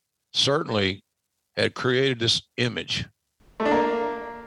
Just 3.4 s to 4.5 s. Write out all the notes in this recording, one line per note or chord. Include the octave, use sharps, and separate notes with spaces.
A3
D4
A#3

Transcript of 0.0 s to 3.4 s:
certainly had created this image